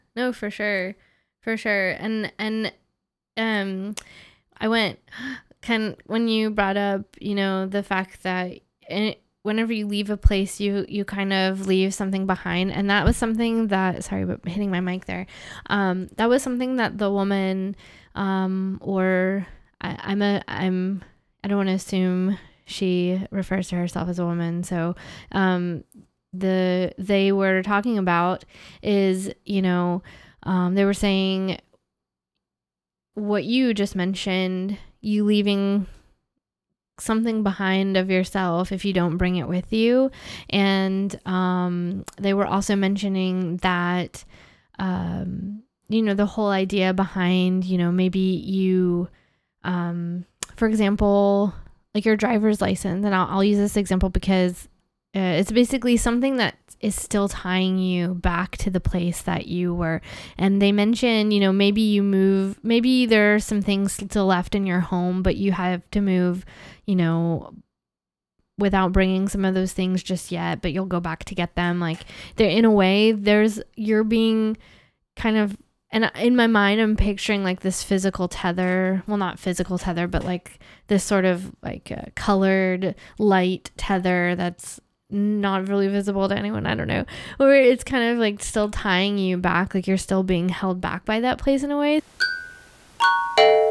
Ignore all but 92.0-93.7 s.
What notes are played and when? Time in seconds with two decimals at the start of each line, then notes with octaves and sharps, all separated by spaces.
92.20 F#6 G6
93.00 A#5 C#6 F#6
93.38 A4 D#5 F5 G5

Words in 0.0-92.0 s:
No, for sure. For sure. And and um I went can when you brought up, you know, the fact that it, whenever you leave a place you you kind of leave something behind. And that was something that sorry but hitting my mic there. Um that was something that the woman um or I, i'm a i'm i don't want to assume she refers to herself as a woman. So um the they were talking about is you know um, they were saying what you just mentioned you leaving something behind of yourself if you don't bring it with you. And um, they were also mentioning that um, you know the whole idea behind you know maybe you um, for example like your driver's license and I'll, I'll use this example because uh, it's basically something that is still tying you back to the place that you were. And they mention, you know, maybe you move, maybe there are some things still left in your home, but you have to move, you know, without bringing some of those things just yet, but you'll go back to get them. Like, they're in a way, there's, you're being kind of and in my mind i'm picturing like this physical tether well not physical tether but like this sort of like colored light tether that's not really visible to anyone i don't know. Where it's kind of like still tying you back like you're still being held back by that place in a way.